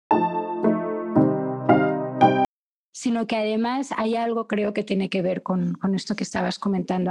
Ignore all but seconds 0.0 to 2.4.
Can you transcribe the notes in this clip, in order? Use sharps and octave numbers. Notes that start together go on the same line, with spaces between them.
F3 A3 D#4 A5
F3 A3 D#4
C3 D#3 G3 C4 D#4
C3 D#3 G3 C4 D#4 F5
C3 G3 C4 D#4 G5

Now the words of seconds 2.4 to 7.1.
sino que además hay algo creo que tiene que ver con, esto que estabas comentando